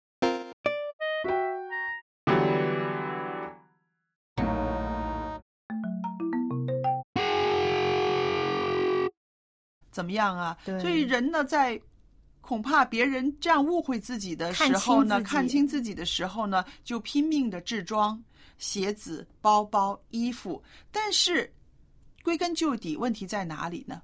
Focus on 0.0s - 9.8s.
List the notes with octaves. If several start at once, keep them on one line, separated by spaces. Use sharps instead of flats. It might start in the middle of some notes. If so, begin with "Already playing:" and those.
C4 F4 A#4
D5
D#5
F#4 E5 G5
A#5
D3 E3 F#3 G3 B3
A#1 D#2 A2 F#3 D#4 A#5
A3
F#3
A#5
E4
B3
C3
C5
G5
F#4 G#4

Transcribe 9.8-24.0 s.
怎么样啊？对所以人呢，在恐怕别人这样误会自己的时候呢，看看清自己清自己的时候呢，就拼命的制装鞋子、包包、衣服。但是归根究底，问题在哪里呢？